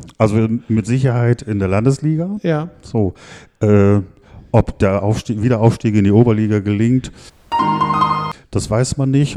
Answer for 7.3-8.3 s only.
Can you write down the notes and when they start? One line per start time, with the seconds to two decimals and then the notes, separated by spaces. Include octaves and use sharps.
7.52 A#5
7.59 G#2 D#3 C6
7.81 C6
7.94 D#6
8.01 C6